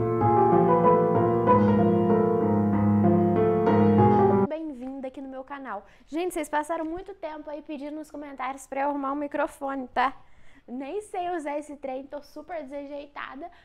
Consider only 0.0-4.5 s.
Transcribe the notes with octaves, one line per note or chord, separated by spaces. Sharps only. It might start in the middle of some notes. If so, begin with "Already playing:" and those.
Already playing: A#2 A3 A4
A#2 G#4
G4
F3 G4
B4
A3 B4
A#2 A#4
G#2 B4
A#4
F3
A3 A#4
G#2
G#2
F3
A3
G#2 A#4
B2 G#4
G4
G3